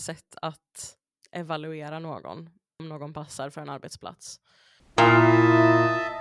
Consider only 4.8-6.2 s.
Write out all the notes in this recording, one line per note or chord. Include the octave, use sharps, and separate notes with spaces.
A#2 E4 D#5 E5 A5